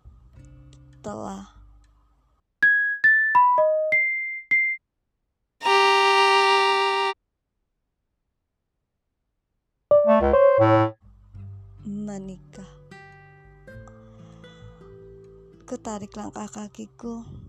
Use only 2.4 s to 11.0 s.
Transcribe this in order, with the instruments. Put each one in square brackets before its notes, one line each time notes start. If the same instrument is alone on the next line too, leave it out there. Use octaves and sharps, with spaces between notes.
[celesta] G#6
A6
B5
D#5
C7
C7
[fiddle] G4 A#5
[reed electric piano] D5
[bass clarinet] A3
C#2
[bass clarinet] C5 [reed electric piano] C#5
[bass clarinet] A2